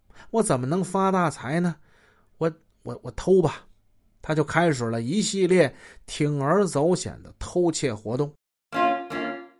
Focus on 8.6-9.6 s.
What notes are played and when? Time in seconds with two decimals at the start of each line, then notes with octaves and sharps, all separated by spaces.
8.72 A#3 C#4 F4
9.10 A#3 C#4 F4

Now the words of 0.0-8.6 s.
我怎么能发大财呢？我我我偷吧，他就开始了一系列铤而走险的偷窃活动。